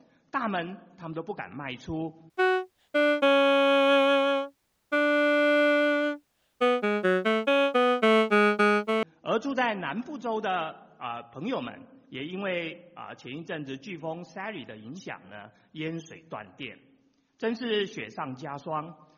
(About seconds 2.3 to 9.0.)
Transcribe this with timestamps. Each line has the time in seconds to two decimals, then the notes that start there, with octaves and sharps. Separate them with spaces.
2.38 F#4
2.95 D4
3.23 C#4
4.93 D4
6.61 B3
6.83 G#3
7.04 F#3
7.25 A3
7.47 C#4
7.75 B3
8.03 A3
8.31 G#3
8.59 G#3
8.88 A3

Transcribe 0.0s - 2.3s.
大门他们都不敢迈出。